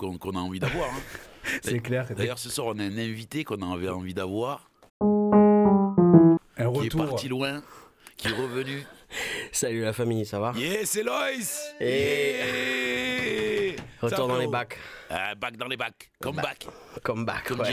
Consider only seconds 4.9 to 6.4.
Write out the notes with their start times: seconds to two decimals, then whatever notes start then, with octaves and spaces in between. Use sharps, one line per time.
5.01 G#3
5.32 G#3
5.65 G3
5.98 F3
6.13 E3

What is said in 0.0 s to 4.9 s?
qu'on a envie d'avoir. hein. c'est clair. D'ailleurs, ce soir, on a un invité qu'on avait envie d'avoir,